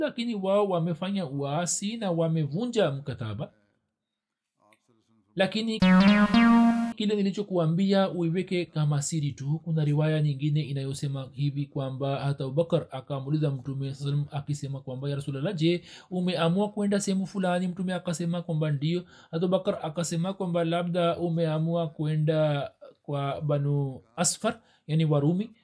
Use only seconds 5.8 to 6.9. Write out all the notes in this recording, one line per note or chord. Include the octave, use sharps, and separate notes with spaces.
F#3
G3
G#3
A#3